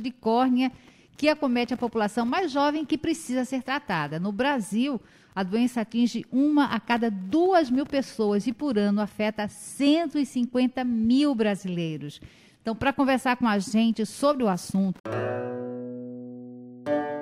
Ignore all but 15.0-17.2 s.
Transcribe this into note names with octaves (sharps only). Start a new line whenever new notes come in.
A2
B2
D3